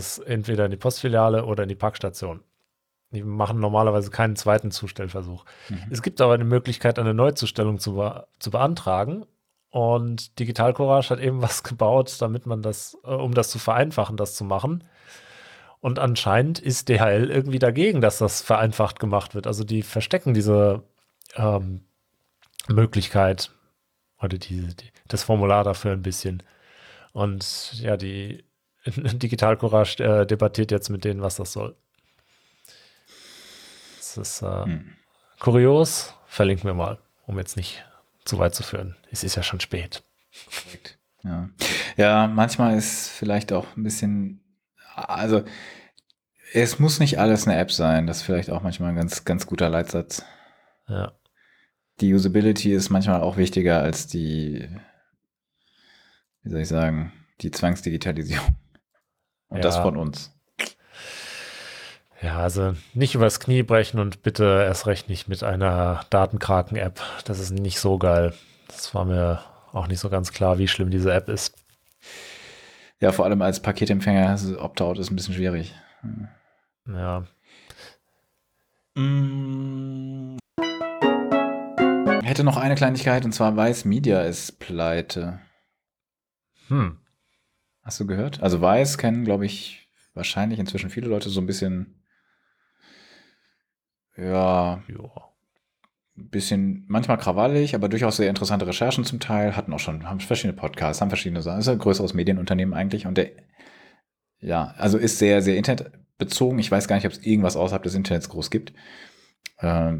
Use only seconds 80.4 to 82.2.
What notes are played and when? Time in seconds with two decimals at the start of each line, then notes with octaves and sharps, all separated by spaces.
80.58 E4 B5
80.81 E5
81.02 B3 C#4 G#4 A#4 A#5
81.32 C#4 E5
81.78 C4 F#4 F5
82.06 G#3 C#5 D5 F#5